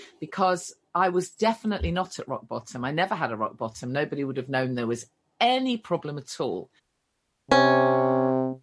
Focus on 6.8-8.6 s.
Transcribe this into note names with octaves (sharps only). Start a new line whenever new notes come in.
C3 C4 C#4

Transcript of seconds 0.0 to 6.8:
because I was definitely not at rock bottom. I never had a rock bottom. Nobody would have known there was any problem at all.